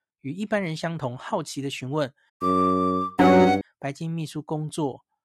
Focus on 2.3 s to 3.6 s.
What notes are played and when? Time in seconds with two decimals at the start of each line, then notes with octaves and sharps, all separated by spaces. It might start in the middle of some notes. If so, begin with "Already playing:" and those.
2.42 F#2 D6
3.19 G2 F#3 C#4 F#5